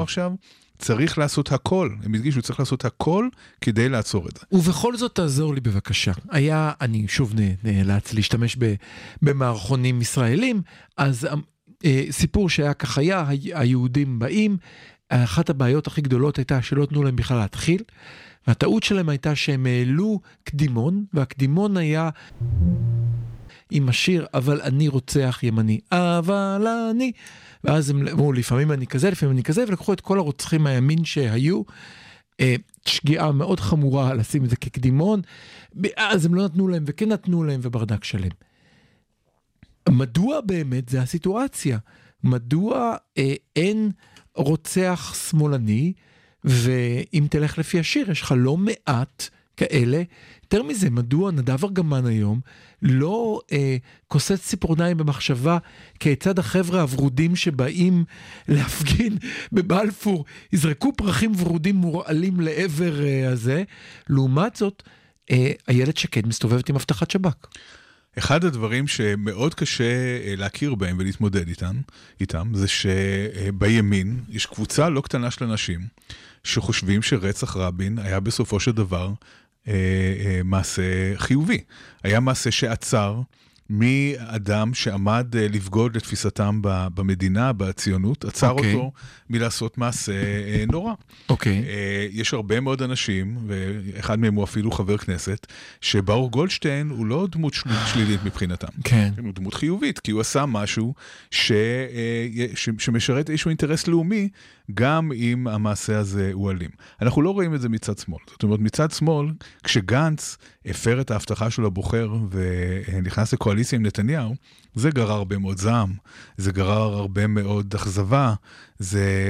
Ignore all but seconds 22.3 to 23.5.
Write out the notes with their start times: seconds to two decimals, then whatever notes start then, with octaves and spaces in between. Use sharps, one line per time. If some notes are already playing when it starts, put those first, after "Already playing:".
22.40 A#2
22.50 E2
22.60 F3
22.71 A#2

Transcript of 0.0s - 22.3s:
עכשיו, צריך לעשות הכל, הם הדגישו, צריך לעשות הכל כדי לעצור את זה. ובכל זאת תעזור לי בבקשה. היה, אני שוב נאלץ להשתמש ב- במערכונים ישראלים, אז אה, סיפור שהיה כך היה, היהודים באים, אחת הבעיות הכי גדולות הייתה שלא נתנו להם בכלל להתחיל. והטעות שלהם הייתה שהם העלו קדימון, והקדימון היה